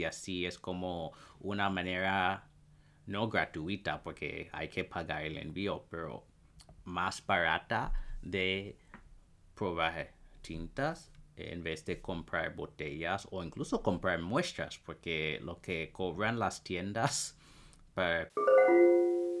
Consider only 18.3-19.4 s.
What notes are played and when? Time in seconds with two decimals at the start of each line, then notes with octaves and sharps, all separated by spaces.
18.37 G#4
18.47 C5
18.58 F#5
18.68 F4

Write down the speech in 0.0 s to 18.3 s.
así es como una manera no gratuita porque hay que pagar el envío, pero más barata de probar tintas en vez de comprar botellas o incluso comprar muestras, porque lo que cobran las tiendas para